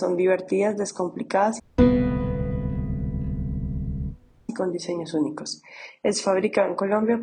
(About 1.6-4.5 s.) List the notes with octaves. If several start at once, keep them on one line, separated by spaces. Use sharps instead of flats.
D1 C2 B2 B3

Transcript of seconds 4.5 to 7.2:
y con diseños únicos. Es fabricado en Colombia